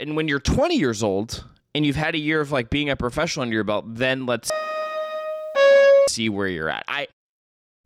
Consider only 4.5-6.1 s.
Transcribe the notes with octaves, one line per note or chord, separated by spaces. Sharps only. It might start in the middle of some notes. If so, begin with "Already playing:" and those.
Already playing: D#5
C#5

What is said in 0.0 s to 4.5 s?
And when you're 20 years old and you've had a year of like being a professional under your belt, then let's